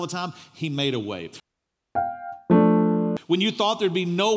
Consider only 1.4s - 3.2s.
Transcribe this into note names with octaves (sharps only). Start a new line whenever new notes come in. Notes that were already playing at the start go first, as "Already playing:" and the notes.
F5 G5
F3 A3 D4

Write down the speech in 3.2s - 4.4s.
When you thought there'd be no